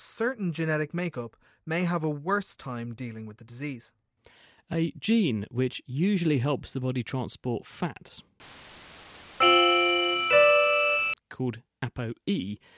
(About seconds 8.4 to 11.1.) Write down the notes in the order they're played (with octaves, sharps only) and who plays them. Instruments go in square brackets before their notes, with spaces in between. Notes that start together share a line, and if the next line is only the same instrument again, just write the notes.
[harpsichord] C4 F4 [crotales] E6 D7 F#7
[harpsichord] B4 D5 [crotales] E7